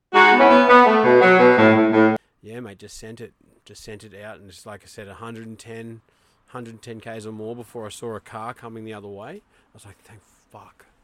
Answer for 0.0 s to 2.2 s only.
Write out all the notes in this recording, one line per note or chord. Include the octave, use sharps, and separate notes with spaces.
G#3 D#4 F#4
B3
C#4 E4
B3
B3
A3
B2
F#3
B2
A2
A2
A2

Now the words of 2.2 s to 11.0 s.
yeah, mate, just sent it, just sent it out, and just like I said, 110, 110 k's or more before I saw a car coming the other way. I was like, thank fuck.